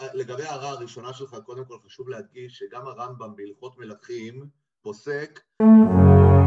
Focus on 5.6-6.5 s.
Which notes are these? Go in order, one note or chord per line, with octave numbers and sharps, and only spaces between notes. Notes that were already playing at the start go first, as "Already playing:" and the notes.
Already playing: A3
F#2 C#3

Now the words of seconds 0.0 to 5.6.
לגבי ההערה הראשונה שלך, קודם כל חשוב להדגיש שגם הרמב"ם בהלכות מלכים פוסק